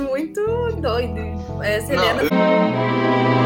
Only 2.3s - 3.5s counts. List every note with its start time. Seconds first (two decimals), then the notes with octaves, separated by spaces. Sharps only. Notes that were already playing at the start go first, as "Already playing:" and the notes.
Already playing: F#3 A3 C4 D#4
2.75 B2 G#3 C4 E4 G4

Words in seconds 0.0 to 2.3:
muito doidos. Essa Não, Helena